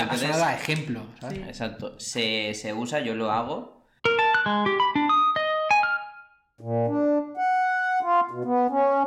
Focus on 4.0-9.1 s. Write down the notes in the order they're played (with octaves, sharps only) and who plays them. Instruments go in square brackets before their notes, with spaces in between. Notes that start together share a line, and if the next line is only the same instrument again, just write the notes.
[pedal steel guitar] A#4
A5
F#6
G#3
G4
B5
D4
D#6
D#5
G#5
F6
[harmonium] A#2
D4
F#5
F4
B2
B3
C#4